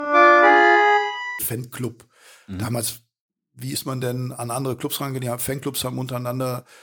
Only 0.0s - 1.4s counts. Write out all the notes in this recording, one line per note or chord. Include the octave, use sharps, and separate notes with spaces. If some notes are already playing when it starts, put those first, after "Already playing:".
Already playing: D4
F4 D6
G#4 B5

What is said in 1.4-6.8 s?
Fanclub. Mhm. Damals, wie ist man denn an andere Clubs rangegangen? Die Fanclubs haben untereinander